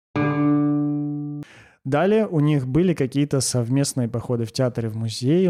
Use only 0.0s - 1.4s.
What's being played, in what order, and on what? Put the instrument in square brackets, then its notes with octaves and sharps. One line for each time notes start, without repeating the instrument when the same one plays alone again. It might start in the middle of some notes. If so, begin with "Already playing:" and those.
[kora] D3